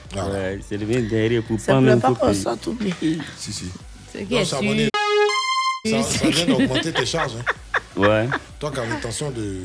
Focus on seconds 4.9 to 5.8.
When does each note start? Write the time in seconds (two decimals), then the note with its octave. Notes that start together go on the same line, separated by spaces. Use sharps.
4.94 G#4
5.29 C6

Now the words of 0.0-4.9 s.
Ouais, c'est le bien derrière pour ne même pas qu'on payer. soit oublié. Si, si. C'est Non, ça,